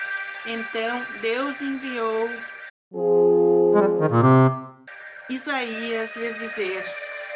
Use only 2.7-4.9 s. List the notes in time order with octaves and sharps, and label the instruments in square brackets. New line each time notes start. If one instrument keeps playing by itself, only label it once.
[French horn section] F3 C4 F4 G#4
[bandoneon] G#3
G3
D#3
A#2
C3